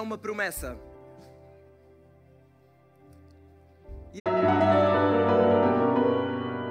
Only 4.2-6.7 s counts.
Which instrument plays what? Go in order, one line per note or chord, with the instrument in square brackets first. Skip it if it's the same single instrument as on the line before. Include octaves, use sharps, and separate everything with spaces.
[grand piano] F#3 E5
E5
G2
F#5
G2 E5
D5
D4
G2 B4
A#3 A#4
F#3 B4
B4
D4 A#4
B2 G4
C#4 A#4
B2 B4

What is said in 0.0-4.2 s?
uma promessa. E